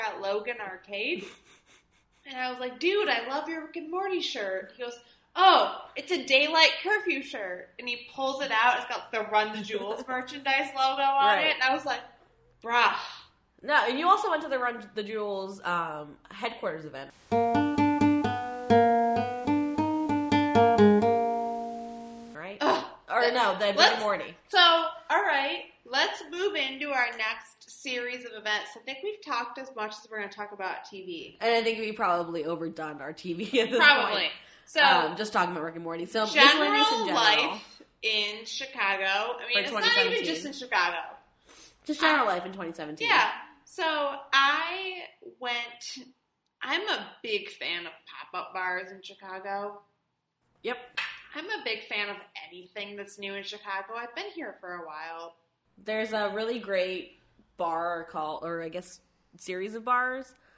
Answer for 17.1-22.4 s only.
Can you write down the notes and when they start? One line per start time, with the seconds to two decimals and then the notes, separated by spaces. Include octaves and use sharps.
17.32 A#3
17.55 D4
17.78 D4
18.01 D4
18.24 B3
18.70 A#3
19.16 B3
19.47 D4
19.78 D#4
20.09 D4
20.32 D4
20.55 A#3
20.78 G#3
21.02 A#3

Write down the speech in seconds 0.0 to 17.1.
at Logan Arcade and I was like, dude, I love your Rick and Morty shirt. He goes, oh, it's a daylight curfew shirt. And he pulls it out. It's got the Run the Jewels merchandise logo on Right. it. And I was like, bruh. No, and you also went to the Run the Jewels um, headquarters event,